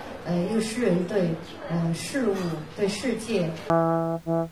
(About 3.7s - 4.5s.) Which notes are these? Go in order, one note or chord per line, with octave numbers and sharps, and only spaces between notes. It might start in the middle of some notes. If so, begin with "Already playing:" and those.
Already playing: E3
E3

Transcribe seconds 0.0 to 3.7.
呃，一个诗人对，呃，事物、对世界、